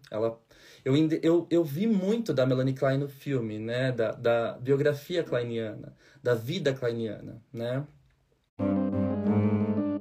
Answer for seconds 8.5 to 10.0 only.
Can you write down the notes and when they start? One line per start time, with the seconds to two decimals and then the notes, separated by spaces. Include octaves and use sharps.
8.59 G2 C4
8.76 C4
8.93 G2 C4
9.10 G#3
9.26 G#2 A3
9.43 A3
9.61 A3
9.77 D4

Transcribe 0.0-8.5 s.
Ela, eu, eu, eu vi muito da Melanie Klein no filme, né? Da, da biografia kleiniana, da vida kleiniana, né?